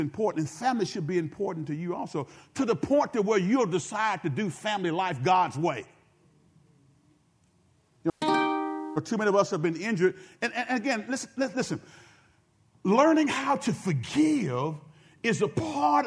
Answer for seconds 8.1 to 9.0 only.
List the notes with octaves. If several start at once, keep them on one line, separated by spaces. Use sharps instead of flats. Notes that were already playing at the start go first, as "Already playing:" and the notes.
D#4
G4
G5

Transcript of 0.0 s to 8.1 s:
important, and family should be important to you also, to the point to where you'll decide to do family life God's way. You